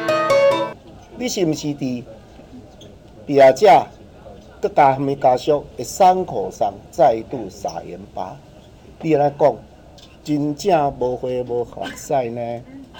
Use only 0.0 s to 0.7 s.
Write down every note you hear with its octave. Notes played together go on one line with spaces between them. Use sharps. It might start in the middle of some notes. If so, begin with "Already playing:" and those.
Already playing: D#3 A3 E4
D#5
C#5
E4